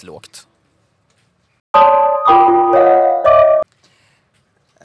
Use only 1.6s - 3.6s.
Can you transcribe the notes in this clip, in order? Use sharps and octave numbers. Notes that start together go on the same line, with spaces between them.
C#5 D5 A5 C6 D#6
F4 A#4 G5 B5 D6 D#6
F4
C#5 D#5 F5 F#5
C#5 D#5 E5 D6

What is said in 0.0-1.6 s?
lågt?